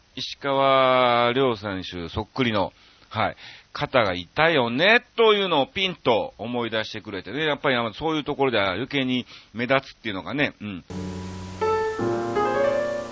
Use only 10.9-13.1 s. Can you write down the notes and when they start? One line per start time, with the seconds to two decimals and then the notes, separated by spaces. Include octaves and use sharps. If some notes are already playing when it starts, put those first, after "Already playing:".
Already playing: F#2 D3 G3
11.61 A4
11.98 A#2 G3 C4 F4
12.36 G#4
12.45 C5
12.54 C#5
12.64 D5